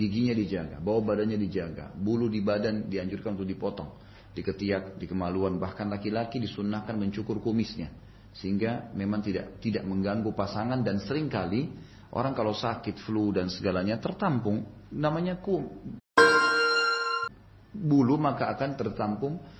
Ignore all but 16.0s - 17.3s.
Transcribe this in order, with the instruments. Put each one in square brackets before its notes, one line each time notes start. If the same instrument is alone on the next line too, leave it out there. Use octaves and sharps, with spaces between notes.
[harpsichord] A#4 [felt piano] C6 G6 [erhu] F6